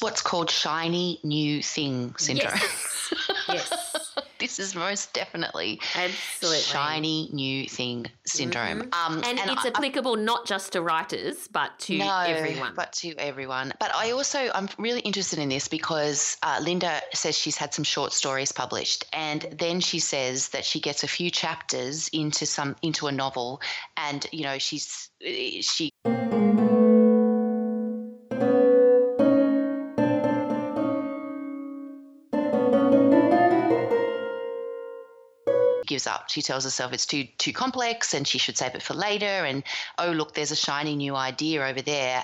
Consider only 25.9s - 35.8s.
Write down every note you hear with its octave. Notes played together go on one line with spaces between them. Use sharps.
A#3 C4
G#3 A#3
A3 B3
C4
B3 C#4
C#4 D#4
C4 D4
C4 D4
C4 D4
C#4 D#4
C4 D4
B3 C#4
B3 C#4
C#4 D#4
D4 E4
D#4 F4
E4 F#4
A#4 C5
A#4 C5
B4 C#5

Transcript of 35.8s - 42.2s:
gives up. She tells herself it's too too complex and she should save it for later. And oh look, there's a shiny new idea over there,